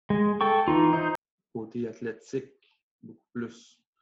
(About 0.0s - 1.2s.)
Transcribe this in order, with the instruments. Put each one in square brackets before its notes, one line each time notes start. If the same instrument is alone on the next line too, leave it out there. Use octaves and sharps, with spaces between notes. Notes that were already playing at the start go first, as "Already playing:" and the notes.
[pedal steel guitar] G#3
A4 G5 C#6
E3 D#4 F4
D#4 C5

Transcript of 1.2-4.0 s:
côté athlétique, beaucoup plus.